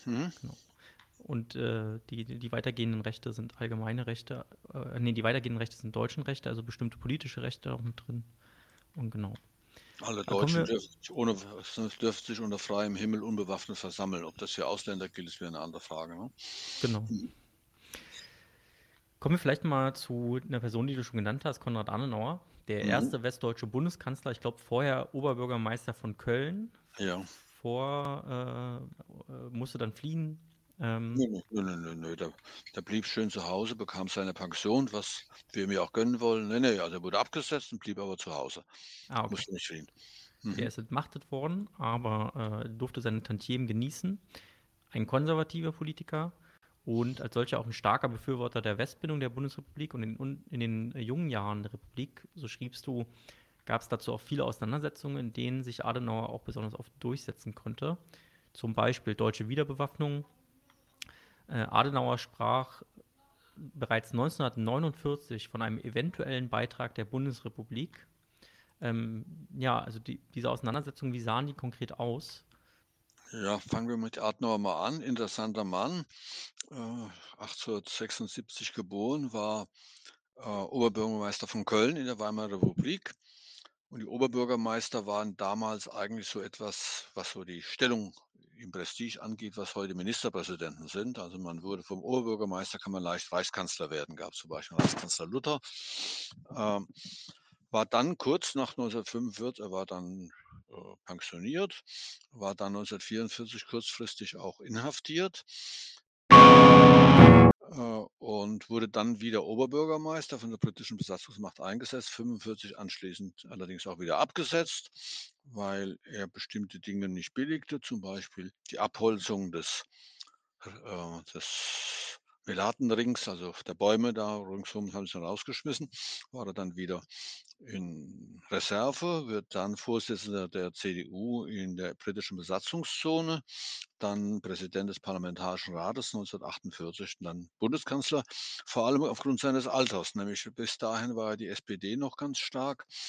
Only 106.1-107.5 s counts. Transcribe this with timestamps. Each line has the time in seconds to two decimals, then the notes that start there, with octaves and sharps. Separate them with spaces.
106.32 F2 C#3 G#3 B3 C#6
107.17 E2 A#2 F#3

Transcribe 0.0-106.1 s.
Mhm. Genau. Und äh, die, die weitergehenden Rechte sind allgemeine Rechte, äh, nee, die weitergehenden Rechte sind deutschen Rechte, also bestimmte politische Rechte auch mit drin. Und genau. Alle Deutschen dürfen sich, ohne, dürfen sich unter freiem Himmel unbewaffnet versammeln. Ob das für Ausländer gilt, ist wieder eine andere Frage. Ne? Genau. Kommen wir vielleicht mal zu einer Person, die du schon genannt hast, Konrad Adenauer, der mhm. erste westdeutsche Bundeskanzler, ich glaube vorher Oberbürgermeister von Köln. Ja. Vor, äh, musste dann fliehen ähm, nö, nö, nö, nö, Der, der, blieb schön zu Hause, bekam seine Pension, was wir mir auch gönnen wollen. Nee, nee, also er wurde abgesetzt und blieb aber zu Hause. Ah, okay. Musste nicht fliehen. Mhm. Er ist entmachtet worden, aber äh, durfte seine Tantiemen genießen. Ein konservativer Politiker und als solcher auch ein starker Befürworter der Westbindung der Bundesrepublik und in, in den jungen Jahren der Republik, so schriebst du, gab es dazu auch viele Auseinandersetzungen, in denen sich Adenauer auch besonders oft durchsetzen konnte. Zum Beispiel deutsche Wiederbewaffnung, äh, Adenauer sprach bereits 1949 von einem eventuellen Beitrag der Bundesrepublik. Ähm, ja, also die, diese Auseinandersetzungen, wie sahen die konkret aus? Ja, fangen wir mit Adenauer mal an. Interessanter Mann, äh, 1876 geboren, war äh, Oberbürgermeister von Köln in der Weimarer Republik. Und die Oberbürgermeister waren damals eigentlich so etwas, was so die Stellung im Prestige angeht, was heute Ministerpräsidenten sind. Also man wurde vom Oberbürgermeister kann man leicht Reichskanzler werden, gab zum Beispiel Reichskanzler Luther. Ähm, war dann kurz nach 1945, er war dann äh, pensioniert, war dann 1944 kurzfristig auch inhaftiert